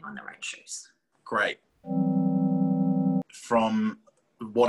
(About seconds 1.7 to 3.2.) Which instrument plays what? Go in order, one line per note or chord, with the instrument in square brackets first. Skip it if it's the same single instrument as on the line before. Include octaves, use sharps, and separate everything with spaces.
[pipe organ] E3 F#3 G3 C4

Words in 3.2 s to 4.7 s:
From what